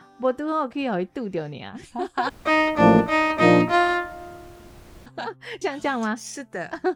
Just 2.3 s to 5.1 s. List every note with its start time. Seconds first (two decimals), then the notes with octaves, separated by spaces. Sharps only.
2.46 D#4
2.77 A1 A2 F3 A#3 D4
3.09 D#4
3.39 A#2 F3 A#3 D4 D#4
3.70 F4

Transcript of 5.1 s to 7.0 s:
像这样吗？是的，